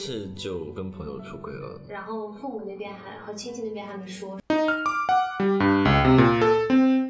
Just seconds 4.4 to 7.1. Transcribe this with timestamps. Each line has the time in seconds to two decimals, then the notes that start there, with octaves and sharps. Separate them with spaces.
4.50 D#4
4.68 F6
4.86 D6
5.09 F#5
5.40 G3
5.60 G2
5.85 C#2
6.05 C3
6.18 A#2
6.42 A4
6.70 C4